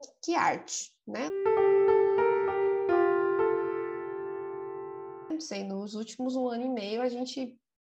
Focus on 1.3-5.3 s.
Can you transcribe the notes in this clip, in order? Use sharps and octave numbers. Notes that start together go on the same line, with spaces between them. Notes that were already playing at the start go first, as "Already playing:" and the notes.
Already playing: G4
A4
G4
A4
A#4
G4
F4
G4
A4